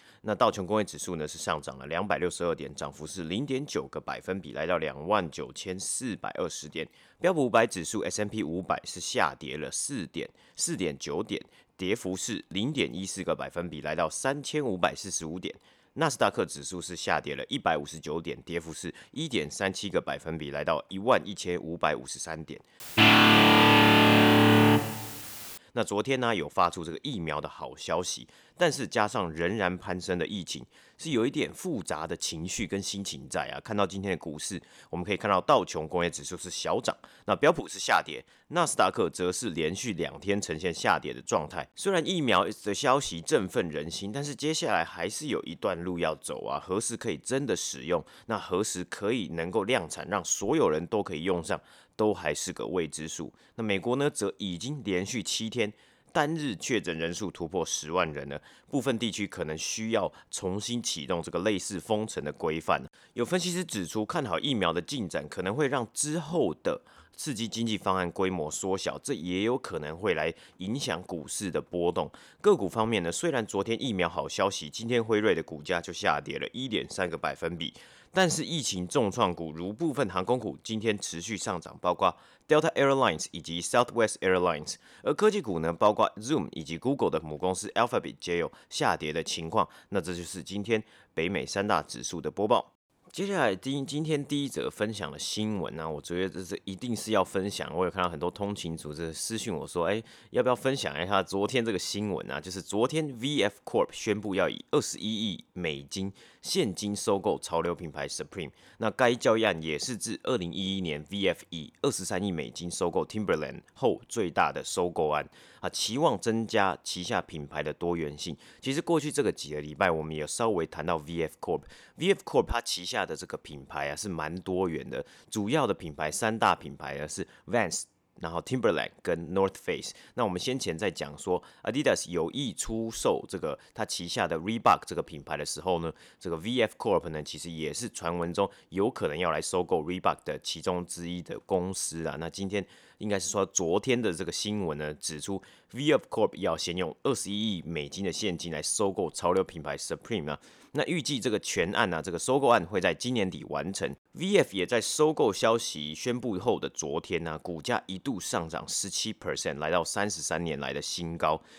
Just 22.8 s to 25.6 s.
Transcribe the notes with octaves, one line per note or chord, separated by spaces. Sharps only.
A2 D3